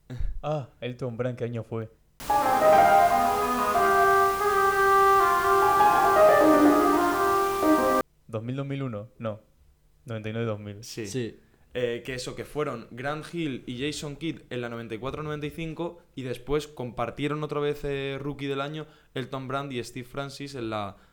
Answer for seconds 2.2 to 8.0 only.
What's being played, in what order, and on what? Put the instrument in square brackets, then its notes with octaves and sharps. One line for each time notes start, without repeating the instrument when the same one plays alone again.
[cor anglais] D4 [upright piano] G#5
[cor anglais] C4 [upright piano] G5
[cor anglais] G#3
[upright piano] D#5
[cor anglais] G3
[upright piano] G5
[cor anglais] G#3 [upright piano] F5
[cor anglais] G#3
G#3
B3
G#4
B3
G#3
[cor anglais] G4 [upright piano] F5
[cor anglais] G#4
G4
G4
F4
G4
[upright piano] G#5
[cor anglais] G4 [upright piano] G5
[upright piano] G#5
[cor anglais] F4
[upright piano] G5
[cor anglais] G4 [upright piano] F5
[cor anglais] G#4 [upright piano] D#5
[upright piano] D5
[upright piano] D#4 [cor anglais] G4
[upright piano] D4
[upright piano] F4 [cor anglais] G#4
[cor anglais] G4
D#4
F4
G4
[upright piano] D#4
C4